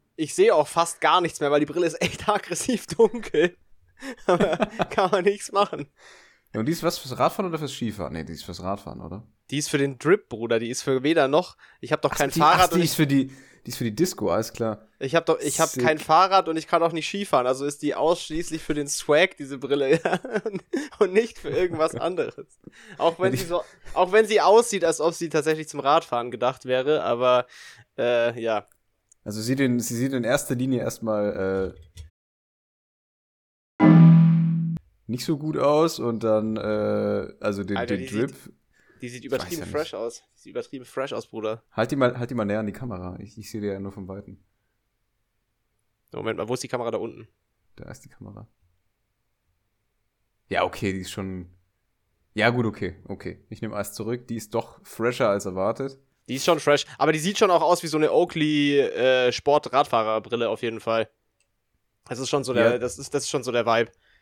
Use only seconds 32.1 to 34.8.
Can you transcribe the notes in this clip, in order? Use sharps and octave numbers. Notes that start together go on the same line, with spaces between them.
E3 F#3 G#3 B3 D#4